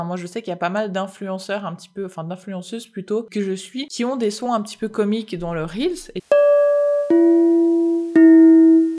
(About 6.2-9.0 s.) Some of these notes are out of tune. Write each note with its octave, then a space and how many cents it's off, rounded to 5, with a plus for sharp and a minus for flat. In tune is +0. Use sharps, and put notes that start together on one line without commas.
D5 -20
E4 +30
E4 -25